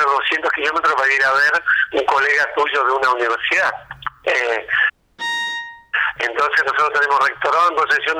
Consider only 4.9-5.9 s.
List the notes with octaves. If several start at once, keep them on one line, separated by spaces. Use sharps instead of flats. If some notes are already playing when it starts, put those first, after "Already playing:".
A#5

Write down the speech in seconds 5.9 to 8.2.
entonces nosotros tenemos rectorado en Concepción